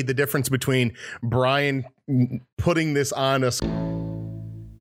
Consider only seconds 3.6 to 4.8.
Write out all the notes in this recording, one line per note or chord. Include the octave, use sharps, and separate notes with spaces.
A1 A2